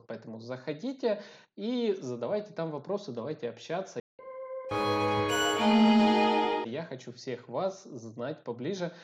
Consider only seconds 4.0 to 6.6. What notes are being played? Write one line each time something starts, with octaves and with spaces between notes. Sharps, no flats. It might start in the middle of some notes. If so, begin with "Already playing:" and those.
C5
G#2 D#4 G#4 B4 C#5 G#5
A#4 F5 F#6
A3 A#3 G#4 D#5
D#4 F#4 A#4 G5 A5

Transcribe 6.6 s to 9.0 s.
Я хочу всех вас знать поближе.